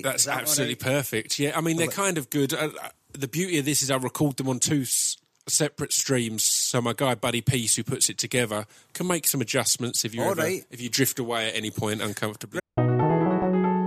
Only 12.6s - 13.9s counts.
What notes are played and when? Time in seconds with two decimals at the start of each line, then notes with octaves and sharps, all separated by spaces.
12.77 B2 D#4
12.88 F#4
12.99 A4
13.02 D#3
13.09 E3 G#4
13.21 E4
13.26 F#3 F#4
13.42 F#3 F#4
13.53 G#4
13.64 A4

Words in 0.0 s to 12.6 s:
That's that absolutely right? perfect. Yeah, I mean they're kind of good. Uh, uh, the beauty of this is I record them on two s- separate streams, so my guy Buddy Peace, who puts it together, can make some adjustments if you ever, right. if you drift away at any point uncomfortably.